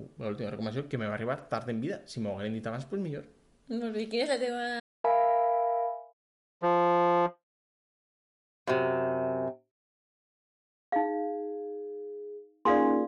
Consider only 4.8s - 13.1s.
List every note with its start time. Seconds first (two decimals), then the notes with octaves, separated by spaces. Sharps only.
5.04 A#4 E5 F5 G#5 B5
6.62 F3
8.67 F#2 C3
10.92 D#4 G#4 F5
12.65 A#3 C#4 D#4 F4 G#4 D5 F5 C6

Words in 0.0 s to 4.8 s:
l'última recomanació que me va arribar tard en vida. Si m'ho hagueren dit abans, pues millor. Bé, quina és la teva